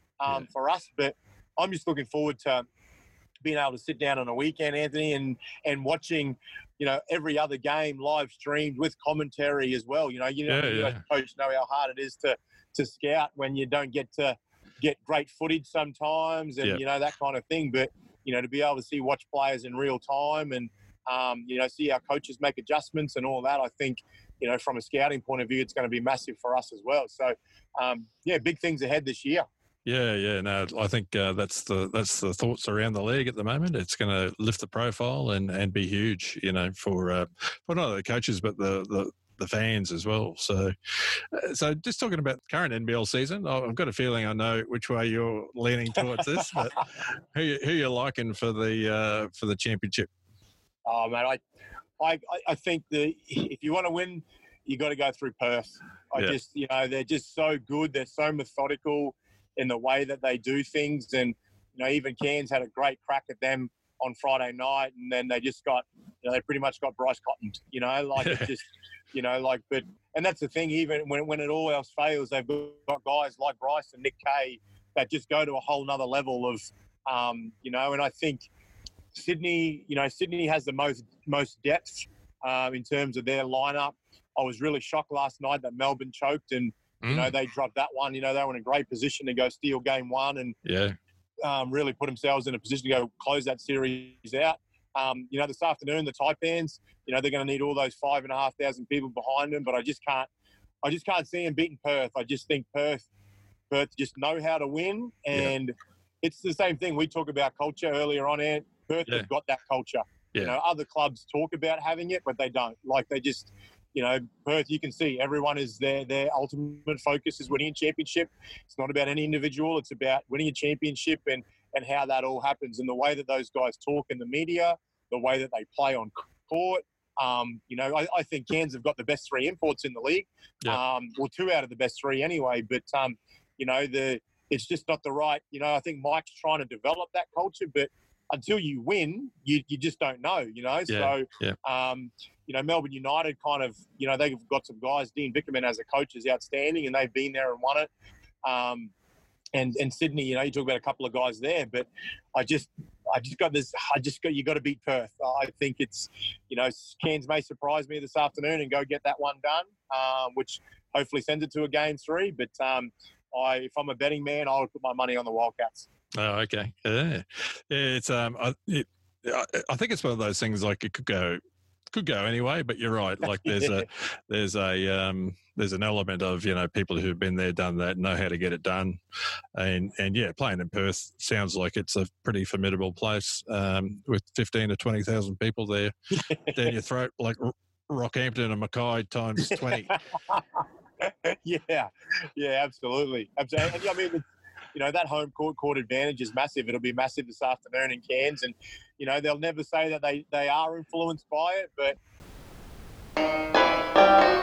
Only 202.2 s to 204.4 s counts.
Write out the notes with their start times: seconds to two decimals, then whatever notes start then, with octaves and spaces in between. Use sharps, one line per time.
203.17 D#3
203.54 E3 B4 G#5
203.96 G3 G5
204.18 F3 F#4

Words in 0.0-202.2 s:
um, Yeah. for us. But I'm just looking forward to being able to sit down on a weekend, Anthony, and, and watching, you know, every other game live streamed with commentary as well. You know, you know, Yeah, you yeah. coach know how hard it is to to scout when you don't get to get great footage sometimes, and Yeah. you know that kind of thing. But you know, to be able to see watch players in real time and um, you know see our coaches make adjustments and all that, I think you know from a scouting point of view, it's going to be massive for us as well. So um, yeah, big things ahead this year. Yeah, yeah. No, I think uh, that's the that's the thoughts around the league at the moment. It's going to lift the profile and, and be huge, you know, for uh, for not only the coaches but the, the the fans as well. So, uh, so just talking about the current NBL season, I've got a feeling I know which way you're leaning towards this. But who who you liking for the uh, for the championship? Oh man, I, I, I think the if you want to win, you got to go through Perth. I Yeah. just, you know, they're just so good. They're so methodical in the way that they do things, and you know, even Cairns had a great crack at them on Friday night, and then they just got, you know, they pretty much got Bryce Cotton. You know, like it just, you know, like, but and that's the thing. Even when when it all else fails, they've got guys like Bryce and Nick Kay that just go to a whole nother level of, um, you know, and I think. Sydney, you know, Sydney has the most most depth um, in terms of their lineup. I was really shocked last night that Melbourne choked and you know they dropped that one. You know they were in a great position to go steal game one and yeah, um, really put themselves in a position to go close that series out. Um, you know this afternoon the Taipans, you know they're going to need all those five and a half thousand people behind them, but I just can't, I just can't see them beating Perth. I just think Perth, Perth just know how to win, and it's the same thing we talk about culture earlier on. And Perth Yeah. has got that culture. Yeah. You know, other clubs talk about having it, but they don't. Like they just, you know, Perth. You can see everyone is their their ultimate focus is winning a championship. It's not about any individual. It's about winning a championship and and how that all happens and the way that those guys talk in the media, the way that they play on court. Um, you know, I, I think Cairns have got the best three imports in the league. Yeah. Um, well, two out of the best three anyway. But um, you know, the it's just not the right. You know, I think Mike's trying to develop that culture, but until you win, you, you just don't know. You know, Yeah, so um, you know, Melbourne United kind of, you know, they've got some guys. Dean Vickerman as a coach is outstanding, and they've been there and won it. Um, and and Sydney, you know, you talk about a couple of guys there, but I just I just got this. I just got you got to beat Perth. I think it's, you know, Cairns may surprise me this afternoon and go get that one done, um, which hopefully sends it to a game three. But um, I, if I'm a betting man, I'll put my money on the Wildcats. Oh, okay. Yeah, yeah. It's um, I, it, I, I think it's one of those things like it could go could go anyway. But you're right. Like there's a there's a um, there's an element of you know people who've been there, done that, know how to get it done, and and yeah, playing in Perth sounds like it's a pretty formidable place um, with fifteen to twenty thousand people there down your throat, like Rockhampton and Mackay times twenty. yeah, yeah, absolutely, absolutely. I mean, you know that home court court advantage is massive. It'll be massive this afternoon in Cairns, and you know they'll never say that they they are influenced by it, but